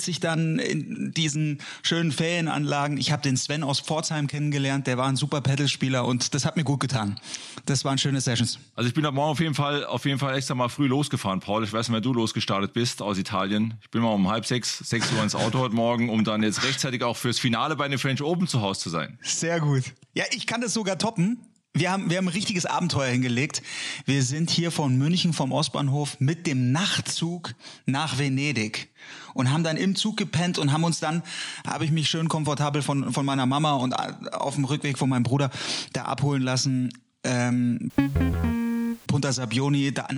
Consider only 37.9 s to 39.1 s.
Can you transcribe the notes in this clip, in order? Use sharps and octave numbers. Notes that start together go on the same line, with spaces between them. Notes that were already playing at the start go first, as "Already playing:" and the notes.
C#3 C#4
E2
C4
E2
A#3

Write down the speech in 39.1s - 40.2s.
Punta Sabioni, dann